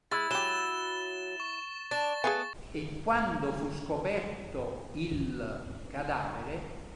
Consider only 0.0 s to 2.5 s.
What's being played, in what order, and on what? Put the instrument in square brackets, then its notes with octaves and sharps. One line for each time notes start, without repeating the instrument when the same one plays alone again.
[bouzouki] G#3 [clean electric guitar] E4 [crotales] A6
[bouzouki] F#3 [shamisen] G#3 G4 [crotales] E7 G7
[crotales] C#6
[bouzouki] D4 [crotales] A6
[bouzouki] A3 B3 [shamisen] G#4 F5 G#5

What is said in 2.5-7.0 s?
E quando fu scoperto il cadavere,